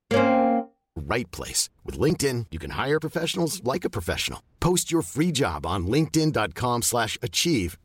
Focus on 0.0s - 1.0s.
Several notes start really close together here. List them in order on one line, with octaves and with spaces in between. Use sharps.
A#3 C#4 C4